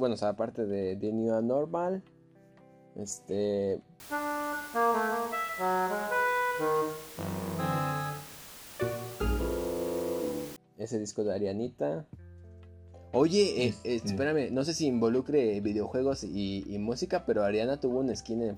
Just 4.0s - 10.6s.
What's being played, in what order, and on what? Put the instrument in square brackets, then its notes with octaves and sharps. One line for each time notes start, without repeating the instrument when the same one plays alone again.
[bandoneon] D4
A#3
A3
A#3
E5
F#3
G#3
B4
D#3
[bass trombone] G#1 [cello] F#2 [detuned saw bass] E3
[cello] D3 [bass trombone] C4 [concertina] G#5 D#6 E6
[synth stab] A#2 F#4 D5
[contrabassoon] F1 [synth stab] A#1 G#4 F6 [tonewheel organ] G2 G#3
[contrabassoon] F2 [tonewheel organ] E4 B4
[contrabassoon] D2